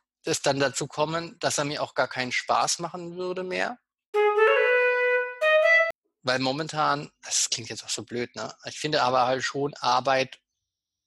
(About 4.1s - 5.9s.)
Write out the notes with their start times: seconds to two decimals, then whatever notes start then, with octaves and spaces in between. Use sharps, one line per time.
4.14 G#4
4.36 A4
4.47 C#5
4.56 B4
5.41 D#5
5.62 E5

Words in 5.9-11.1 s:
Weil momentan, das klingt jetzt auch so blöd, ne? Ich finde aber halt schon, Arbeit